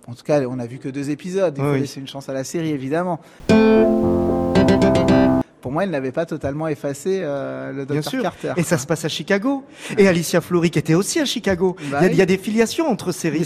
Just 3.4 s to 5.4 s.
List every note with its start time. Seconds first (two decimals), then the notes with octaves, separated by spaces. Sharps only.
3.49 A3 C4
3.76 F4
4.03 F2
4.29 C4
4.55 C2 G3
4.68 G3
4.81 C2 G3
4.95 F3
5.08 C2 G3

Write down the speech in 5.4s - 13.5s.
Pour moi, il n'avait pas totalement effacé euh, le Bien Dr sûr. Carter. Et ça se passe à Chicago. Et Alicia Floric était aussi à Chicago. Bah il, y a, oui. il y a des filiations entre séries.